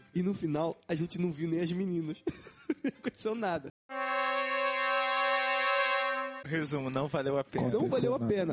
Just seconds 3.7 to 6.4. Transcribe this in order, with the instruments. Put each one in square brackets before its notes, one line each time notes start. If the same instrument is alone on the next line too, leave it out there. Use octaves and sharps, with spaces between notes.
[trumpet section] C4 C#5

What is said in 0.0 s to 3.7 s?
E no final, a gente não viu nem as meninas. não aconteceu nada.